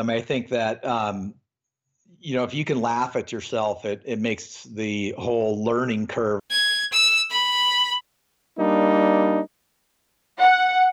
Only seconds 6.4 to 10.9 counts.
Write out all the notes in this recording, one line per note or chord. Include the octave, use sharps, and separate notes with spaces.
G#6
E6
B5
G3 A#3 D4 D#4
F#5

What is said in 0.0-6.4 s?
I mean, I think that um, you know, if you can laugh at yourself, it, it makes the whole learning curve